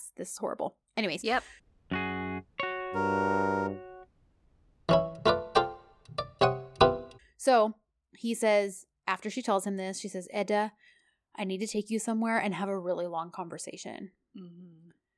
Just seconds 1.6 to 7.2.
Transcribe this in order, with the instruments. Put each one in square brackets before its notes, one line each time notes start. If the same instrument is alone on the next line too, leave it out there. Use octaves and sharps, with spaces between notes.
[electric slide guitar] F#2 F#4 G#4
F#4 C#5
[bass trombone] G2 [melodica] A#4
[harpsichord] E3 C#4 E4
A3 F4 B4 D5
F4 A4 C5 D5 G5
D5
C3 C4 C#5 F#5 D#6
B3 C4 E4 F4 G4 B4